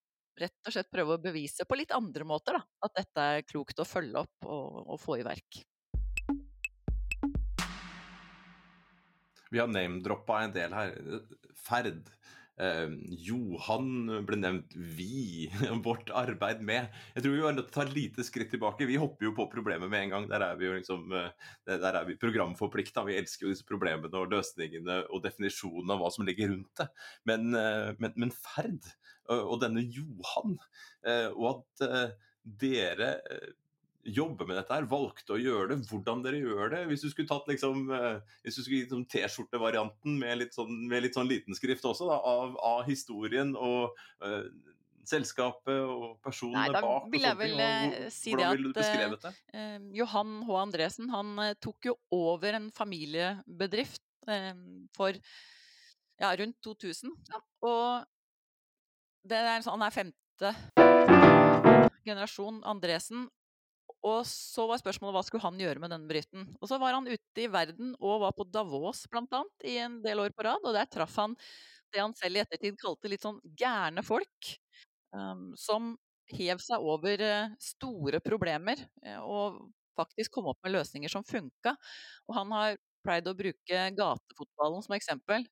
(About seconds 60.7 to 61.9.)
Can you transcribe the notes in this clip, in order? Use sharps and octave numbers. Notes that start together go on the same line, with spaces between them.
B3 E4 F4 B4 D5
F#2 F3 D4
A#2 D#3 E3 D4 F4 G4
B2 D3 E3 A3 A#3